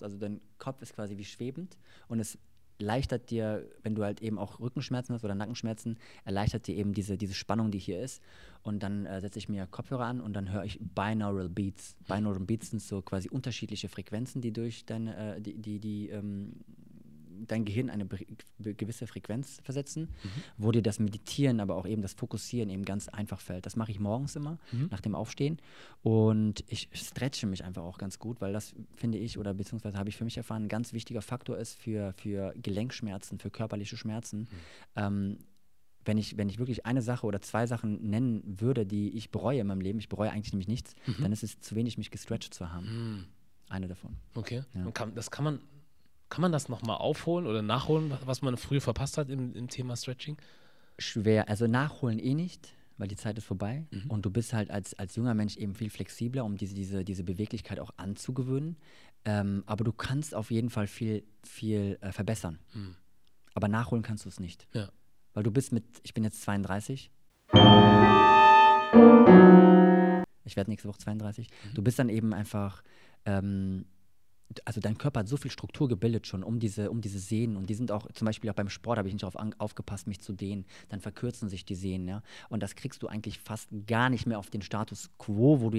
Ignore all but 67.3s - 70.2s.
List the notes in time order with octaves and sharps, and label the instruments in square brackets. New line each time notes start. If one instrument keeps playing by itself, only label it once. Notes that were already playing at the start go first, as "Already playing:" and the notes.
[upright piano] A#1 G#2 G7 [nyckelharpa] D#5 A5
[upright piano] G4
A#3 B3 D4
F3 F#3 D#4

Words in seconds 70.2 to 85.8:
ich werde nächste Woche 32, Mhm. du bist dann eben einfach, ähm, also dein Körper hat so viel Struktur gebildet schon um diese, um diese Sehnen und die sind auch, zum Beispiel auch beim Sport habe ich nicht darauf aufgepasst, mich zu dehnen, dann verkürzen sich die Sehnen, ja. Und das kriegst du eigentlich fast gar nicht mehr auf den Status quo, wo du